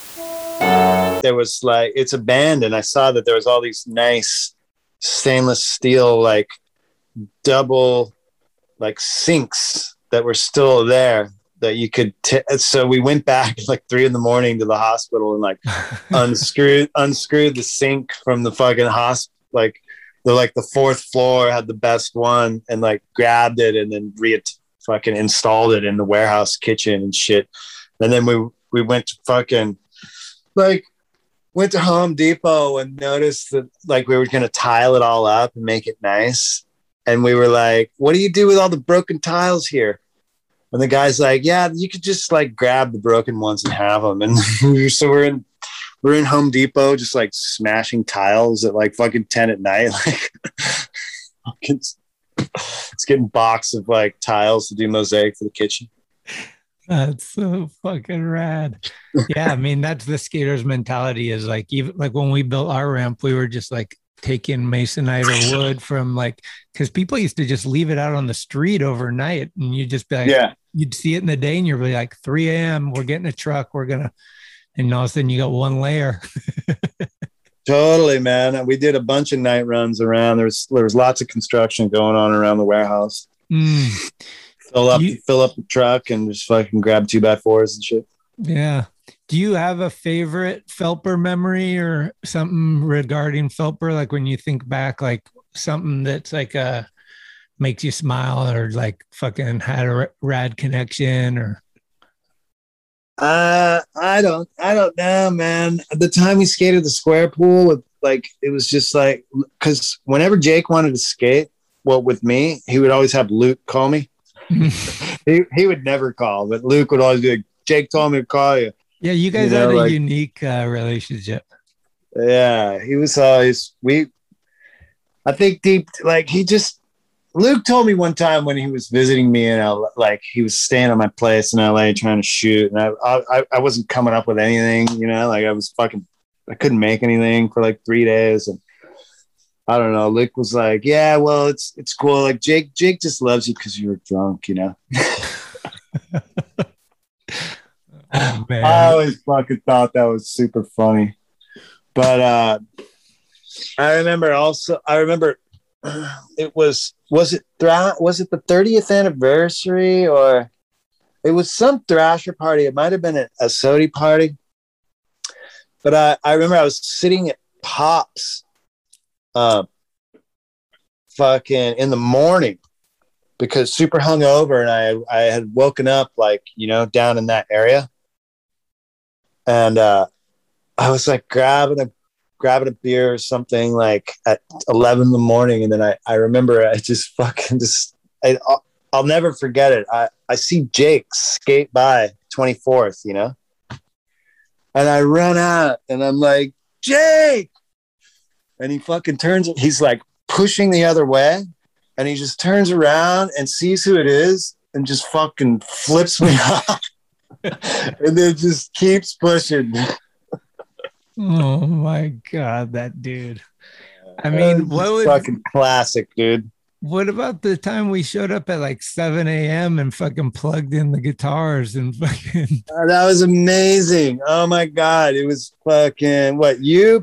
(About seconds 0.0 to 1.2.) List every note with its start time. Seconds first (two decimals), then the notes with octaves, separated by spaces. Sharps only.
0.18 E4
0.61 F#2 A4 F#5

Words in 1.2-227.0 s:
there was like it's abandoned. I saw that there was all these nice stainless steel like double like sinks that were still there that you could t- so we went back like three in the morning to the hospital and like unscrewed unscrewed the sink from the fucking hospital like the like the fourth floor had the best one and like grabbed it and then re fucking installed it in the warehouse kitchen and shit. And then we we went to fucking like went to home depot and noticed that like we were gonna tile it all up and make it nice. And we were like what do you do with all the broken tiles here and the guy's like yeah you could just like grab the broken ones and have them and so we're in we're in home depot just like smashing tiles at like fucking 10 at night like fucking it's getting box of like tiles to do mosaic for the kitchen That's so fucking rad. Yeah, I mean that's the skaters' mentality. Is like even like when we built our ramp, we were just like taking masonite or wood from like because people used to just leave it out on the street overnight, and you'd just be like, Yeah. you'd see it in the day, and you'd be like, 3 a.m. We're getting a truck. We're gonna, and all of a sudden you got one layer. Totally, man. We did a bunch of night runs around. There was there was lots of construction going on around the warehouse. Mm, Fill up fill up the truck and just fucking grab two by fours and shit. yeah. Do you have a favorite Phelper memory or something regarding Phelper? Like when you think back, like something that's like a makes you smile or like fucking had a rad connection or Uh, I don't, I don't know, man. The time we skated the square pool with like, it was just like, cause whenever Jake wanted to skate, well, with me, he would always have Luke call me. he, he would never call, but Luke would always be like, Jake told me to call you. Yeah, you guys You know, had a like- unique uh, relationship. Yeah, he was always we. I think deep like he just. Luke told me one time when he was visiting me in LA, like he was staying at my place in LA trying to shoot, and I, I I wasn't coming up with anything, you know, like I was fucking, I couldn't make anything for like three days, and I don't know. Luke was like, "Yeah, well, it's it's cool. Like Jake, Jake just loves you because you were drunk, you know." Man. I always fucking thought that was super funny. But uh I remember also I remember it was was it thra- was it the 30th anniversary or it was some thrasher party. It might have been a, a Sodi party. But I, I remember I was sitting at Pops uh fucking in the morning because super hungover and I I had woken up like, you know, down in that area and uh, I was like grabbing a grabbing a beer or something like at 11 in the morning. And then I, I remember I just fucking just, I, I'll, I'll never forget it. I, I see Jake skate by 24th, you know? And I run out and I'm like, Jake. And he fucking turns, he's like pushing the other way. And he just turns around and sees who it is and just fucking flips me off. and then just keeps pushing. Oh my god, that dude. I mean, what was fucking classic, dude? What about the time we showed up at like 7 a.m. and fucking plugged in the guitars and fucking Oh, that was amazing. Oh my god, it was fucking what you,